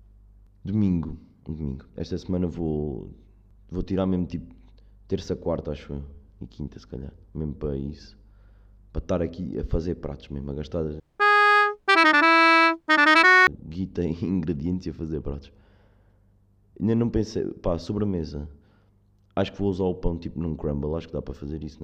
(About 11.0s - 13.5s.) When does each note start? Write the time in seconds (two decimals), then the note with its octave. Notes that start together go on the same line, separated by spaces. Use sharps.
11.20 G#4
11.88 G4
11.96 E4
12.04 D#4
12.13 D4
12.22 E4
12.89 D#4
12.97 D4
13.06 D#4
13.15 E4
13.24 F#4